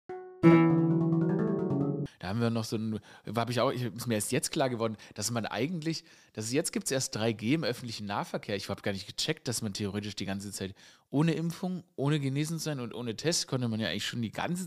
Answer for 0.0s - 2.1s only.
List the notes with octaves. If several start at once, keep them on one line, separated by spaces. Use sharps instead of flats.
F#4
E3 C#4
B3
D3
E3
F#3
E3
E3
F#3
G3
A3
G3
F#3
C#3
D3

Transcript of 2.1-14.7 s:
Da haben wir noch so ein, habe ich auch, ich, ist mir erst jetzt klar geworden, dass man eigentlich, dass jetzt gibt es erst 3G im öffentlichen Nahverkehr. Ich habe gar nicht gecheckt, dass man theoretisch die ganze Zeit ohne Impfung, ohne genesen sein und ohne Test konnte man ja eigentlich schon die ganze